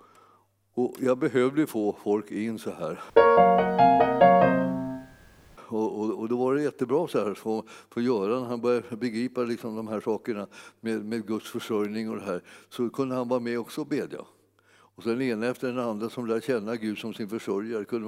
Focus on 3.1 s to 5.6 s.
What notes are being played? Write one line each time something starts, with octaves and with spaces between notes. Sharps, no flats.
A#3 A#4 C#5
F#3 C#5 F5
A#3 D#5 F#5
C3 F5 G#5
A#3 D#5 F#5
F#3 C#5 F5
C3 C5 D#5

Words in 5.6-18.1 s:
Och, och, och då var det jättebra så här för, för Göran, han började begripa liksom de här sakerna med, med Guds försörjning och det här. Så kunde han vara med också och bedja. Och så den ena efter den andra som lär känna Gud som sin försörjare kunde